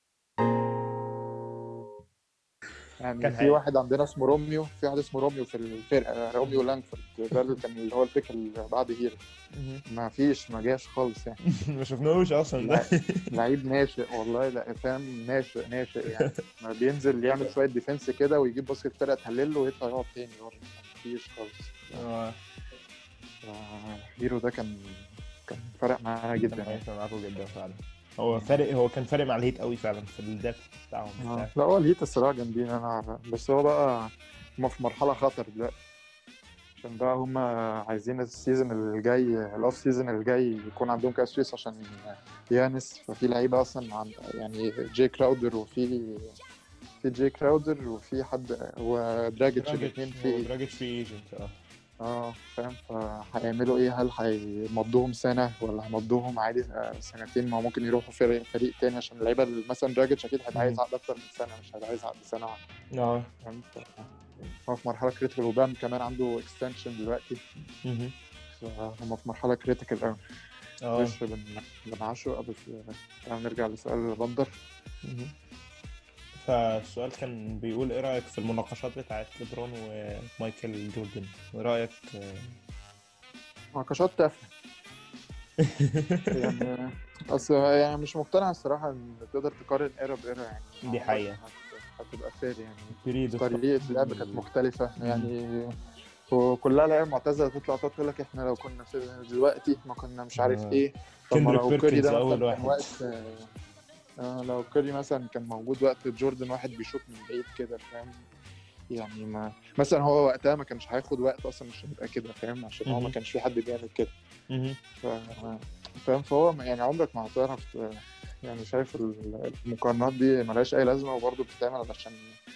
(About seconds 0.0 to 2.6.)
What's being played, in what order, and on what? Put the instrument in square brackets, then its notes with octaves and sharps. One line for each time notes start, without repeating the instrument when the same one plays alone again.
[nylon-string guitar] A#2 C4 [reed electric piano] G#4 C5 A#5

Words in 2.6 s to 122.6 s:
يعني كان في. واحد عندنا اسمه روميو في واحد اسمه روميو في الفرقة روميو لانفورد ده اللي كان اللي هو ال pick اللي بعد هيرو. ما فيش ما جاش خالص يعني. ما شفناهوش أصلا ده. لعيب ناشئ والله. لا فاهم؟ ناشئ ناشئ يعني. ما بينزل يعمل شوية defense كده ويجيب basket الفرقة تهلل له ويطلع يقعد تاني. برضه مفيش خالص. آه، هيرو ده كان كان فرق معانا جدا كان يعني. هيفرق معاكم جدا فعلا. هو فارق هو كان فارق مع الهيت قوي فعلا في الدفع بتاعهم آه،. لا هو الهيت الصراحة جامدين أنا بس هو بقى هم في مرحلة خطر دلوقتي. عشان بقى هم عايزين ال season الجاي ال off season الجاي يكون عندهم cap space عشان يانيس. ففي لعيبة أصلا عن يعني جاي كراودر وفي في جاي كراودر وفي حد ودراجيتش الاثنين في دراجيتش free agent آه. آه فاهم. فهيعملوا إيه؟ هل هيمضوهم سنة ولا هيمضوهم عادي؟ آه، سنتين. ما ممكن يروحوا فريق فريق تاني عشان اللعيبة مثلا دراجيتش أكيد هيبقى عايز عقد أكتر من سنة مش هيبقى عايز عقد سنة واحدة. آه. هو في مرحلة critical وبام كمان عنده extension دلوقتي. فهم في مرحلة critical قوي آه. معلش بن بنعشه قبل تعال نرجع لسؤال بندر. فالسؤال كان بيقول إيه رأيك في المناقشات بتاعت ليبرون ومايكل جوردن؟ إيه رأيك؟ مناقشات تافهة. يعني أصل يعني مش مقتنع الصراحة إن تقدر تقارن era ب era يعني. دي حقيقة. هت- هتبقى fair يعني. طريقه اللعب كانت مختلفة. يعني وكلها لعيبه معتزلة تطلع تقول لك إحنا لو كنا في دلوقتي ما كنا مش عارف آه. إيه. طب لو كوري ده مثلا واحد. وقت آه لو كوري مثلا كان موجود وقت جوردن واحد بيشوط من بعيد كده فاهم؟ يعني ما مثلا هو وقتها ما كانش هياخد وقت أصلا عشان يبقى كده فاهم؟ عشان هو ما. كانش في حد بيعمل كده. ف... فاهم؟ فهو يعني عمرك ما هتعرف يعني شايف ال- المقارنات دي ملهاش أي لازمة وبرضه بتتعمل علشان